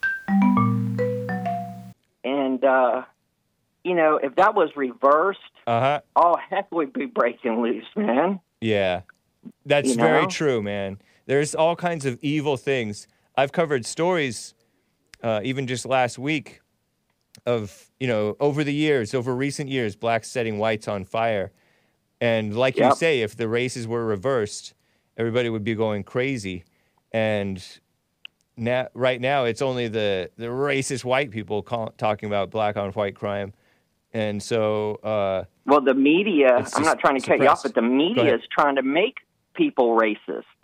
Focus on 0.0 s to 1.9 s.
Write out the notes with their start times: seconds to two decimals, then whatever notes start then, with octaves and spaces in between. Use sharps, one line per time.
0.03 G6
0.28 G3
0.42 B3
0.57 A#2
0.99 B4
1.29 F#3
1.46 F5